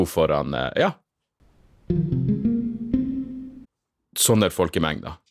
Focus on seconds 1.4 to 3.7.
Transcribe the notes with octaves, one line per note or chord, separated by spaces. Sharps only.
F3
D#3
C3
G#3
A#3
C4